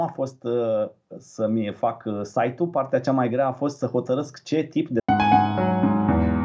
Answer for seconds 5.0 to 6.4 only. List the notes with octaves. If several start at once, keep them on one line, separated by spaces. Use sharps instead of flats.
G#2 F#5
G#5
G#2 F#5
F#3
G#2
E2